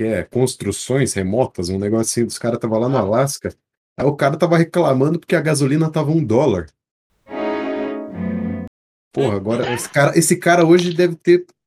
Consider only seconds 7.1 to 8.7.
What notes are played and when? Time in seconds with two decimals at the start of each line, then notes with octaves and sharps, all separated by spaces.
7.30 A3 C#4 D#4 E4 F#4 G#4
8.10 F#2 F3 A3 B3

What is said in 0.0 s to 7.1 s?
é? Construções remotas, um negócio assim, os caras tava lá no Alasca. Aí o cara tava reclamando porque a gasolina tava um dólar.